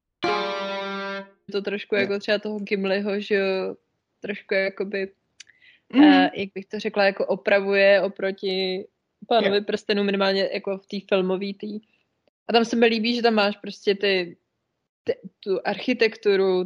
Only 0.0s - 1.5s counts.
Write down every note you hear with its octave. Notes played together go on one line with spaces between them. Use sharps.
G3 F4 G#4 D5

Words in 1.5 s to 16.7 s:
to trošku jako třeba toho Gimliho, že trošku jakoby, mm. uh, jak bych to řekla, jako opravuje oproti pánovi yeah. prstenu minimálně jako v té filmové tý. A tam se mi líbí, že tam máš prostě ty te, tu architekturu,